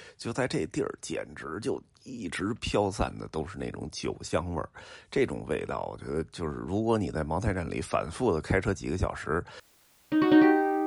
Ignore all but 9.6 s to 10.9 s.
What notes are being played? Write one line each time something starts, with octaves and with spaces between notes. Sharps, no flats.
D#4
F#4
D#4
G4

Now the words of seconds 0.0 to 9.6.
就在这地儿简直就一直飘散的都是那种酒香味儿。这种味道，我觉得就是如果你在茅台镇里反复的开车几个小时，